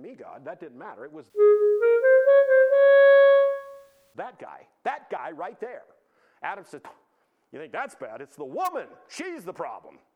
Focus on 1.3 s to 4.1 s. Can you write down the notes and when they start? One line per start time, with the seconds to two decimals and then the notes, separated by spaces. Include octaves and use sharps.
1.37 G#4
1.59 G#4
1.80 A#4
2.02 C5
2.26 C#5
2.48 C5
2.69 C#5